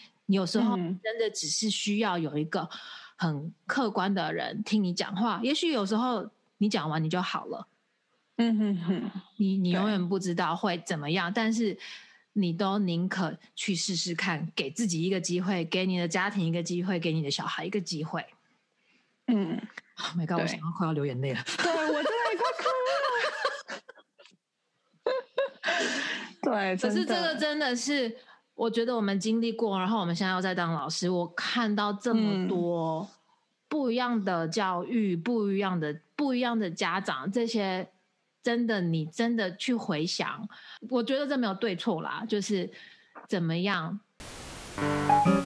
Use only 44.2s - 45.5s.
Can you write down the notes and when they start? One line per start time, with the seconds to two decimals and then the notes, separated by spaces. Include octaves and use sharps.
44.78 G2 D3
45.09 G#5
45.25 F3 G3 C#4 D#6 D7